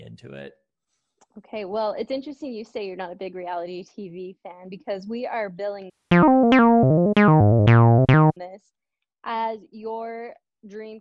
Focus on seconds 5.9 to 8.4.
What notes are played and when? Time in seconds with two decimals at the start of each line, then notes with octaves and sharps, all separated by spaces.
6.11 F3
6.23 D#4
6.28 C4
6.43 A#3
6.52 C4
6.59 A#3
6.83 C3
6.90 D#3
6.97 F3
7.06 G#3
7.17 G#3
7.28 D#3
7.40 G#2
7.52 A#2
7.59 G#2
7.67 A#2
7.98 C3
8.09 C3
8.14 D#3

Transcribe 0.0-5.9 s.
into it. Okay, well, it's interesting you say you're not a big reality TV fan because we are billing